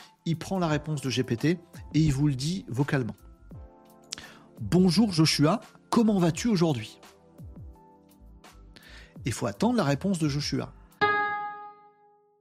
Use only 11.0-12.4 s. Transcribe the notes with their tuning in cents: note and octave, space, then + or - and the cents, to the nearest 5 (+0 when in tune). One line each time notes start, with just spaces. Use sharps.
G#4 -5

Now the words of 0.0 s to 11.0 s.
il prend la réponse de GPT et il vous le dit vocalement. Bonjour Joshua, comment vas-tu aujourd'hui? Il faut attendre la réponse de Joshua.